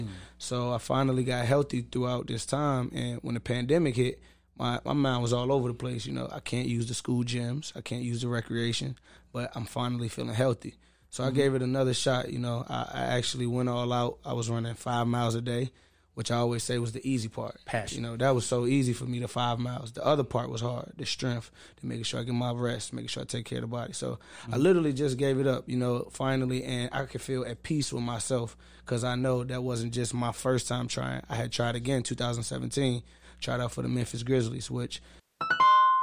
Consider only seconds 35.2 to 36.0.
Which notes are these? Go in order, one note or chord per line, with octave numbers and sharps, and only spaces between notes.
E6
F#6
C6